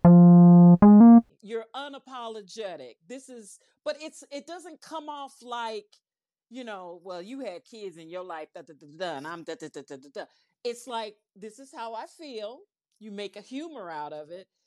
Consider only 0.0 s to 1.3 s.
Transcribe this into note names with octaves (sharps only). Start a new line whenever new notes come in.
F3
G#3
A#3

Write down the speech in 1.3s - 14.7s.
You're unapologetic. This is, but it's it doesn't come off like, you know, well, you had kids in your life, da da da da, and I'm da da da da da. da. It's like this is how I feel. You make a humor out of it,